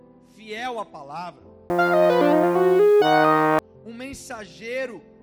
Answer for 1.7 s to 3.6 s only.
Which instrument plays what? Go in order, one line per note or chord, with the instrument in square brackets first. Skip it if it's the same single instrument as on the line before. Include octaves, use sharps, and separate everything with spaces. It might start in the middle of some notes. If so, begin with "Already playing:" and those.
Already playing: [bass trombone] F3
[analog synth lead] F5
D#5
B4
D4
D#4
F4
F#4
G#4
[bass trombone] D#3 [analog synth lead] F#5
[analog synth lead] D#5